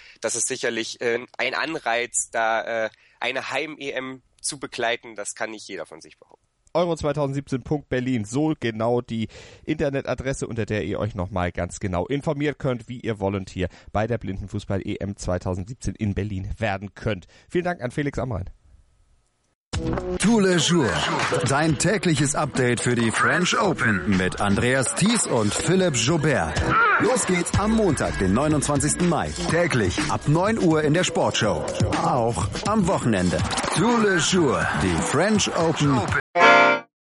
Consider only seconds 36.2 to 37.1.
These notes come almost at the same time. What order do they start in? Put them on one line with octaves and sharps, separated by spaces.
F3 C3 A#3 D4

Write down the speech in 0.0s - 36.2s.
das ist sicherlich äh, ein Anreiz, da äh, eine Heim-EM zu begleiten. Das kann nicht jeder von sich behaupten euro2017.berlin, so genau die Internetadresse, unter der ihr euch nochmal ganz genau informiert könnt, wie ihr Volunteer bei der Blindenfußball EM 2017 in Berlin werden könnt. Vielen Dank an Felix Amrein. Tous les jours. Dein tägliches Update für die French Open mit Andreas Thies und Philipp Joubert. Los geht's am Montag, den 29. Mai. Täglich ab 9 Uhr in der Sportshow. Auch am Wochenende. Tous les jours. Die French Open